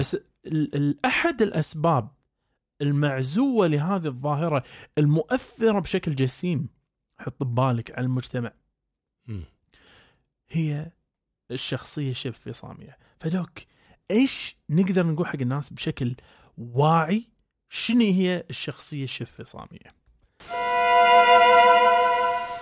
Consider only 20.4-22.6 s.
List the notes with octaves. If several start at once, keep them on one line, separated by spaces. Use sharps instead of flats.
B4 F5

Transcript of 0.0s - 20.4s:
بس أحد الأسباب المعزوة لهذه الظاهرة المؤثرة بشكل جسيم. حط ببالك على المجتمع. هي الشخصية شبه فصامية فدوك إيش نقدر نقول حق الناس بشكل واعي؟ شنو هي الشخصية الشبه فصامية